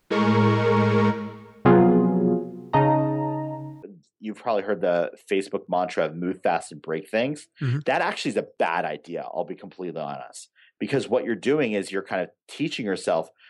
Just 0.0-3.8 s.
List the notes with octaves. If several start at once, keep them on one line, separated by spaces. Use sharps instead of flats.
A2 G#3 A#4 C#6
C3 F3 F#3 B3 F4 G#4
C#3 D#4 D#5 A5 A#5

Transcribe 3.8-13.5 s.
you've probably heard the Facebook mantra of move fast and break things. Mm-hmm. That actually is a bad idea. I'll be completely honest. Because what you're doing is you're kind of teaching yourself